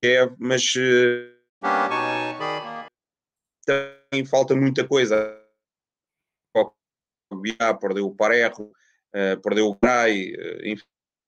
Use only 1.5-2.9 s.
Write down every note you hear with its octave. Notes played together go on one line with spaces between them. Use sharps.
G3 A#3 B3 C#4 D4 G4
B2 D#4 C#5 G#5 A5 C#6
D#3 G#4 D5 B5
A#3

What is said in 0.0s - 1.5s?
mas